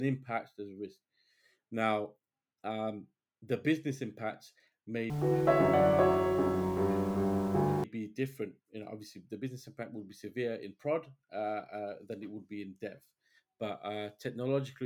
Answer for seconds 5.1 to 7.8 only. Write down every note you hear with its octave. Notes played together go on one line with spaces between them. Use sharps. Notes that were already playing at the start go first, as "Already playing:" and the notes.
Already playing: D3
E3 F#4
C#5 E5
F#2
D5 F#5
F#3 C#5 E5
F#2
G2
G2
D2